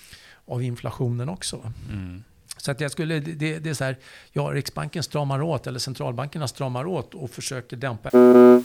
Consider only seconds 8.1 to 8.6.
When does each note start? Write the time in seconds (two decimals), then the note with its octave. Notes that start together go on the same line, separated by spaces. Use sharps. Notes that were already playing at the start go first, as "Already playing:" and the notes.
8.13 B2
8.34 B2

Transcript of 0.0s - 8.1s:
av inflationen också. Mm. Så att jag skulle, det, det, är så här, ja, Riksbanken stramar åt, eller centralbankerna stramar åt och försöker dämpa